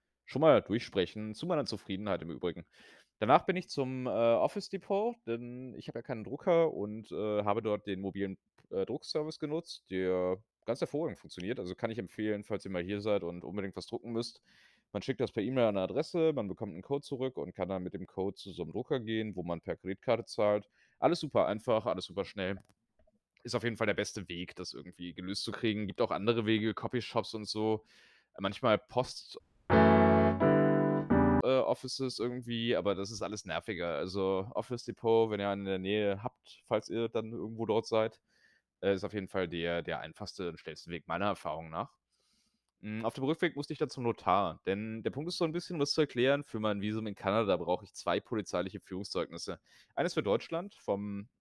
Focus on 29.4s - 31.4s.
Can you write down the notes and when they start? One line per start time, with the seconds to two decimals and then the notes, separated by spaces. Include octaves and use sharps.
29.70 F#2 E3 A3
30.40 D3 G3 B3 E4
31.10 E2 C#3 G3 D4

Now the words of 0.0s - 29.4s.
schon mal durchsprechen, zu meiner Zufriedenheit im Übrigen. Danach bin ich zum, äh, Office Depot, denn ich habe ja keinen Drucker und, äh, habe dort den mobilen, äh, Druckservice genutzt, der ganz hervorragend funktioniert. Also, kann ich empfehlen, falls ihr mal hier seid und unbedingt was drucken müsst. Man schickt das per E-Mail an 'ne Adresse, man bekommt 'n Code zurück und kann dann mit dem Code zu so 'nem Drucker gehen, wo man per Kreditkarte zahlt. Alles super einfach, alles super schnell. Ist auf jeden Fall der beste Weg, das irgendwie gelöst zu kriegen. Gibt auch andere Wege, Copyshops und so. Manchmal Post